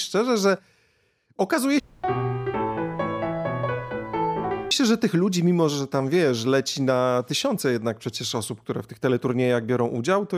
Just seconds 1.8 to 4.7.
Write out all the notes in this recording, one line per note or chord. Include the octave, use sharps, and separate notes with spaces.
F#4
B2 G4
G4
A2 A4
E3 B4
A2 C#5
E3 E5
B2 C#5
C#5
B4
A2 B4
E3 A4
A2 G4
F#4
G4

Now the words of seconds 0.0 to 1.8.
szczerze, że Okazuje